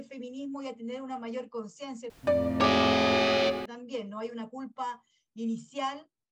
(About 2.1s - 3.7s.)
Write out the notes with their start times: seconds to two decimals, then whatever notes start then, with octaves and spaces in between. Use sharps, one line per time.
2.27 F2 A2 D5
2.61 F#4 G#4 C#5 E5 D6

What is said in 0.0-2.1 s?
feminismo y a tener una mayor conciencia